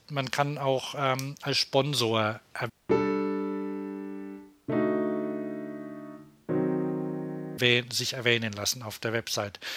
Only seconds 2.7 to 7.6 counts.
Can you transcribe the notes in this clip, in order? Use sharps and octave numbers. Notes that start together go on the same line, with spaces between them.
G3 D4 A4
D3 A3 D#4 F#4
D#3 F#3 C4 D#4